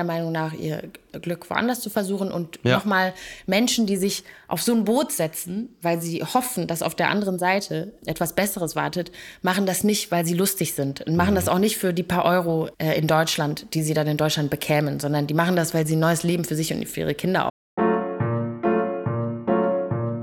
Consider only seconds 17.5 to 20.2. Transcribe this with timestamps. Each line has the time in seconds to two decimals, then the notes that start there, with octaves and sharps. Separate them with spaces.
17.77 F#3 A3 C#4 F4
18.20 A#2
18.63 F#3 A3 C#4 F4
19.06 A#2
19.47 F#3 A3 C#4 F4
19.91 A#2